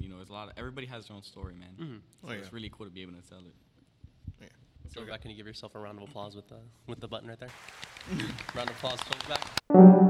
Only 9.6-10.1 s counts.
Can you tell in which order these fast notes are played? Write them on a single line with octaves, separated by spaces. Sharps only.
D4 F#3 G3